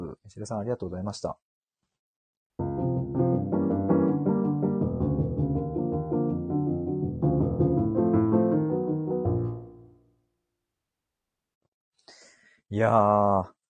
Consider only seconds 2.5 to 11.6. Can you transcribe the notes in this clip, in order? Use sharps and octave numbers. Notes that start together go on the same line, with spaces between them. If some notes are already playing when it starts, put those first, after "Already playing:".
C#2
C3 F3
C#2
C3 F3
G2
E3 G3 A#3 C#4
G2
E3 G3 A#3 C#4
D3
G3 A#3
D3
G3 A#3
E1
D2 C#3
E1
D2 C#3
D#2
D3 F3 A#3
D#2
D3 F3 A#3
F2
D3 F#3
F2
D3 F#3
E1
D2 C#3 F3
E1
D2 C#3 F3
A2
F3 A3 C4
A2
F3 A3 C4
D#3
F#3 B3
D#3
F#3 B3
A#1